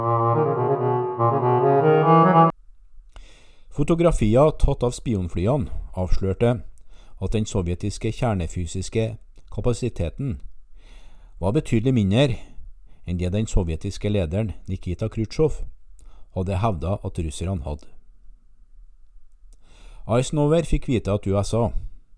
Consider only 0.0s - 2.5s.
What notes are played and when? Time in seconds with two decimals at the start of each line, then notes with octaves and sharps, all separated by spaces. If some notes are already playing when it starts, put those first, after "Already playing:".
Already playing: A#2
0.34 D#3
0.44 C#3
0.55 B2
0.68 C#3
0.76 B2
1.18 A#2
1.31 C#3
1.39 B2
1.60 C#3
1.81 D#3
2.03 E3
2.24 F#3
2.33 E3